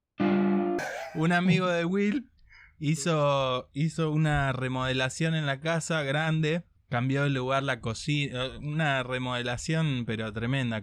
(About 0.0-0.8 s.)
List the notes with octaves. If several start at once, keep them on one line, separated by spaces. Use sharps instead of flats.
G3 D4 F4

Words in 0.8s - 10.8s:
un amigo de Will hizo, hizo una remodelación en la casa grande. Cambió de lugar la cocina. Una remodelación, pero tremenda.